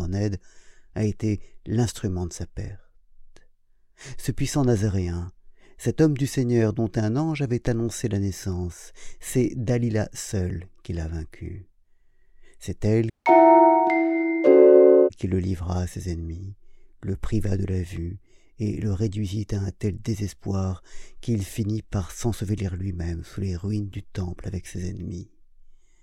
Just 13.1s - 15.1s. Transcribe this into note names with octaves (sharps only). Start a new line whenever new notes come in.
E4 F4 E5 F#5 A#5 C#7
E4 C7
C#4 F#4 A4 C5 D5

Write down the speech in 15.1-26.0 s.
qui le livra à ses ennemis, le priva de la vue, et le réduisit à un tel désespoir qu'il finit par s'ensevelir lui-même sous les ruines du temple avec ses ennemis.